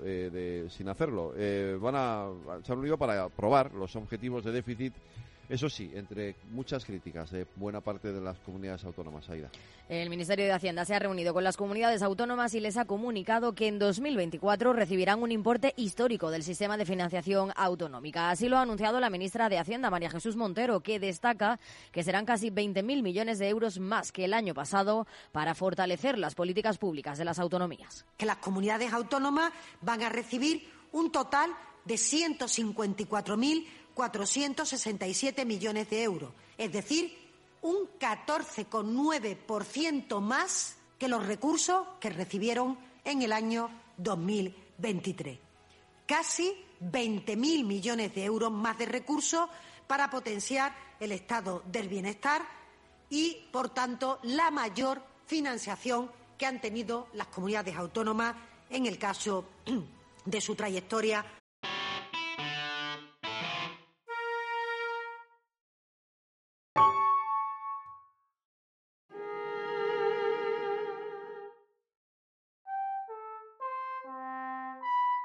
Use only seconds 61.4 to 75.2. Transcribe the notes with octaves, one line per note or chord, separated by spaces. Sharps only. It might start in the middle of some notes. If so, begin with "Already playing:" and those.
G3 C#5
E4
D3
E4 A4
E3 F4
A#4
A5 C#6
G#4 A#4
G5
A4
C5
C4
B5